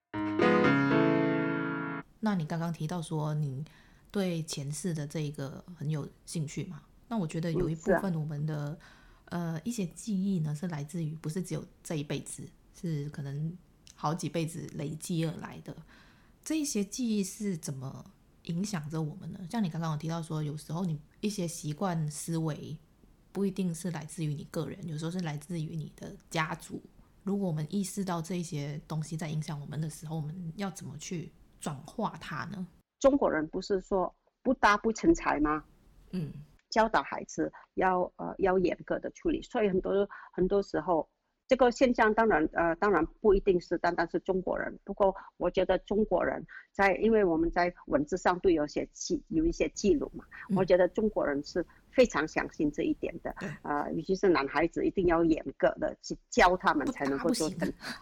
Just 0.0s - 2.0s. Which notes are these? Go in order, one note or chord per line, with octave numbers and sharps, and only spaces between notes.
G#2
F3 G#3 B3
C#3
E3 A3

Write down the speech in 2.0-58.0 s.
嗯、那你刚刚提到说你对前世的这一个很有兴趣嘛？那我觉得有一部分我们的、嗯啊、呃一些记忆呢，是来自于不是只有这一辈子，是可能好几辈子累积而来的。这一些记忆是怎么影响着我们呢？像你刚刚有提到说，有时候你一些习惯思维不一定是来自于你个人，有时候是来自于你的家族。如果我们意识到这些东西在影响我们的时候，我们要怎么去转化它呢？中国人不是说不打不成才吗？嗯，教导孩子要呃要严格的处理，所以很多很多时候。这个现象当然，呃，当然不一定是单单是中国人。不过，我觉得中国人在，因为我们在文字上都有些记，有一些记录嘛。嗯、我觉得中国人是非常相信这一点的。啊、呃，尤其是男孩子，一定要严格的去教他们，才能够做成。